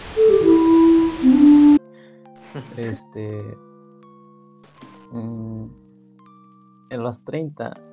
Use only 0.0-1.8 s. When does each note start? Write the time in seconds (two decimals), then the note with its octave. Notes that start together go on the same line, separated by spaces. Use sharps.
0.17 A4
0.30 G4
0.42 E4
1.23 C4
1.33 D4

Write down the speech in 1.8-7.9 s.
este. Mm, en los 30,